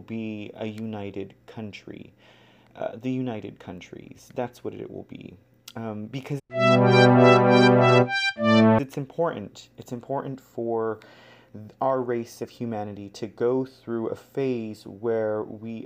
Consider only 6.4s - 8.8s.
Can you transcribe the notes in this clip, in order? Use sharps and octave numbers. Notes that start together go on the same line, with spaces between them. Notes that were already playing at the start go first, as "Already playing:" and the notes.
B2 G3 E5
G5
E5
G5
E5
G5
A2 A3 D5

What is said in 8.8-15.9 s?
it's important. It's important for our race of humanity to go through a phase where we,